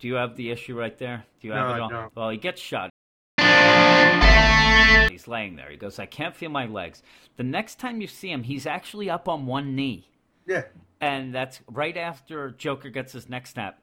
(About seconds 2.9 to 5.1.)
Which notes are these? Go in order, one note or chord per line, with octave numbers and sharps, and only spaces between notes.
F3 D4
G#1 A4 E5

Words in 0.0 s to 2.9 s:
Do you have the issue right there? Do you have No, it all? don't. Well, he gets shot.